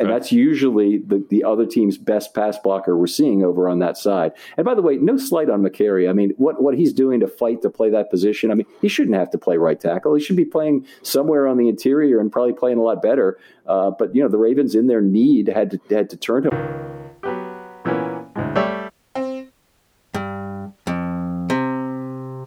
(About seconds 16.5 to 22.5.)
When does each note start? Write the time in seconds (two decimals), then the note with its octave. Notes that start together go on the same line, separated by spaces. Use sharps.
16.51 C#2 D#3
17.23 F#3 B3 G4
17.85 A#2 E3 A#3 B3 C#4
18.35 D2 A2 G#3
18.56 G3 A3 C#5 D5 E5
19.15 C4
20.14 G2
20.87 F2
21.50 C3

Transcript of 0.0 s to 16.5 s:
and that's usually the, the other team's best pass blocker we're seeing over on that side. And by the way, no slight on Mekari. I mean, what, what he's doing to fight to play that position, I mean, he shouldn't have to play right tackle. He should be playing somewhere on the interior and probably playing a lot better. Uh, but, you know, the Ravens in their need had to, had to turn to